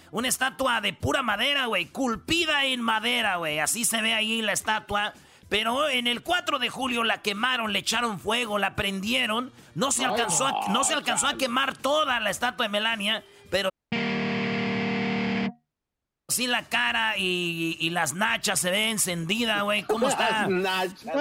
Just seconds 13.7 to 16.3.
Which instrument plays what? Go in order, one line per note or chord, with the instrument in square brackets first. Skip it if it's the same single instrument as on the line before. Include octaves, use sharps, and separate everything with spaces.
[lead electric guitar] G3 A#3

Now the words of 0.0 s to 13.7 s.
Una estatua de pura madera, güey. Culpida en madera, güey. Así se ve ahí la estatua. Pero en el 4 de julio la quemaron, le echaron fuego, la prendieron. No se alcanzó a, no se alcanzó a quemar toda la estatua de Melania, pero